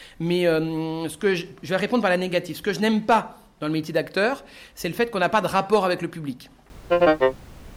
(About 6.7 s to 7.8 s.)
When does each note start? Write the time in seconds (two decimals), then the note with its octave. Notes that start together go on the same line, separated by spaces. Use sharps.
6.91 F3
7.01 F3
7.06 D#3
7.21 C3